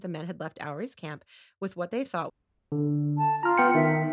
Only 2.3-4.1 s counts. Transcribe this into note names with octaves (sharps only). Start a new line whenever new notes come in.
D3
A5
F4 A#5 F6
B3 G5 C#7
D#3 E5